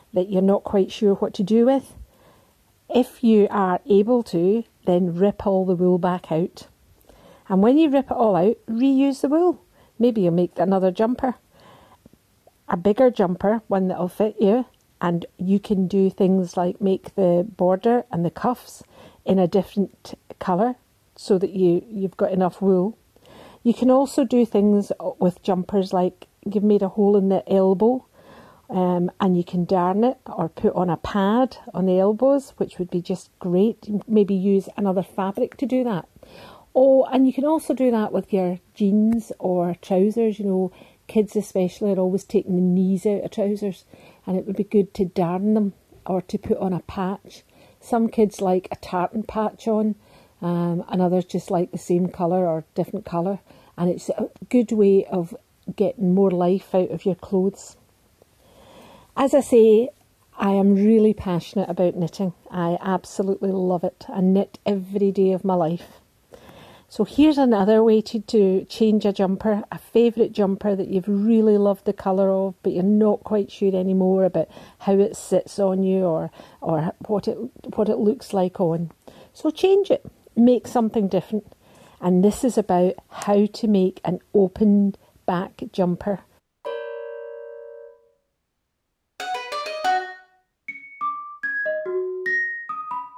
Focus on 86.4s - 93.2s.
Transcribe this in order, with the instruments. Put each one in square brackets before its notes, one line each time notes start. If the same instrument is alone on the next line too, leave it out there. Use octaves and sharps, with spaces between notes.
[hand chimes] A#4 C#5 D5 B5
[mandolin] F#5
B4
D5
D#5
F#4
[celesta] C#7
D6
G#6
D#5
F#4
A#6
D#6
B5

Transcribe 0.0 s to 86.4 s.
that you're not quite sure what to do with, if you are able to, then rip all the wool back out. And when you rip it all out, reuse the wool. Maybe you'll make another jumper. A bigger jumper, one that'll fit you, and you can do things like make the border and the cuffs in a different colour so that you, you've got enough wool. You can also do things with jumpers like you've made a hole in the elbow um, and you can darn it or put on a pad on the elbows, which would be just great. Maybe use another fabric to do that. Oh, and you can also do that with your jeans or trousers. You know, kids especially are always taking the knees out of trousers and it would be good to darn them or to put on a patch. Some kids like a tartan patch on, um, and others just like the same colour or different colour, and it's a good way of getting more life out of your clothes. As I say, I am really passionate about knitting. I absolutely love it. I knit every day of my life. So here's another way to, to change a jumper, a favourite jumper that you've really loved the colour of, but you're not quite sure anymore about how it sits on you or or what it what it looks like on. So change it, make something different. And this is about how to make an open back jumper